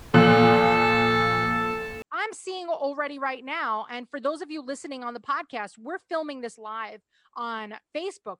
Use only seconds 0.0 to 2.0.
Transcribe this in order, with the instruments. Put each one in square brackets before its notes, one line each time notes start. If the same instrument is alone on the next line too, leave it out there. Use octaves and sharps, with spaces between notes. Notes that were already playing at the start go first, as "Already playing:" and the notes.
[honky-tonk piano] A#2 F3 F#6 [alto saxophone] A4